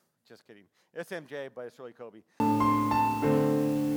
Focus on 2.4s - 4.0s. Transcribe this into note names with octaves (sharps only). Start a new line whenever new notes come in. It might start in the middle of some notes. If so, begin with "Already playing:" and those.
Already playing: A2 A3 D4 A5
C6
A5
D3 A3 C4